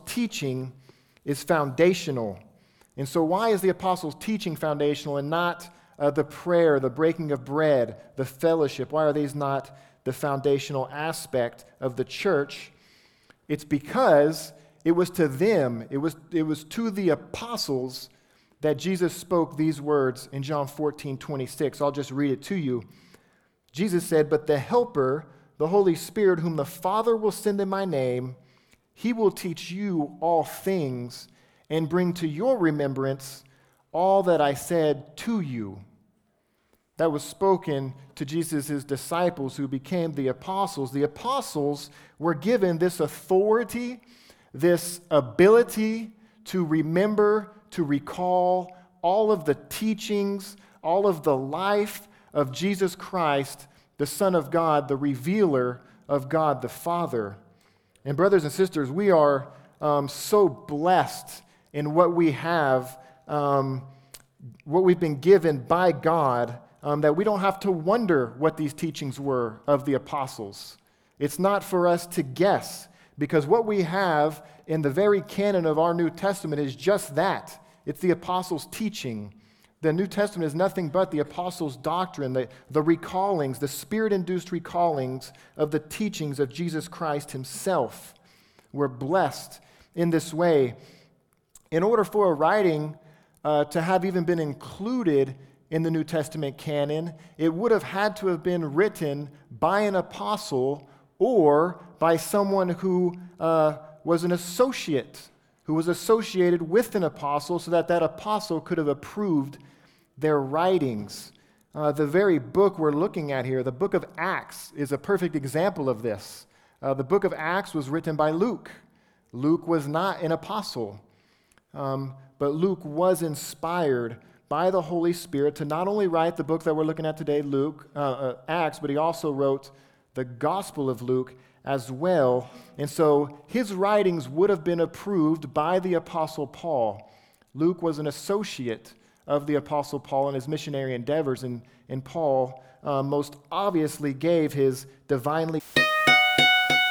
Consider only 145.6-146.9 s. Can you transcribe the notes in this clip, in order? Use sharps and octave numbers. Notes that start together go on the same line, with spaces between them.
D#5
F#5
F#5
F#5